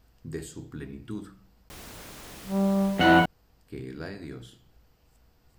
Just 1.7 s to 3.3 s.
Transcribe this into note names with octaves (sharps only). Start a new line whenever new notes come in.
G3
F2 E4 F#5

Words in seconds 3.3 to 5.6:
que es la de Dios.